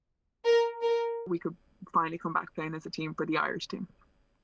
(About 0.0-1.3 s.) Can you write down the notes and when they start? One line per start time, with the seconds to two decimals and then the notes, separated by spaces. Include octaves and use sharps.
0.45 A#4
0.82 A#4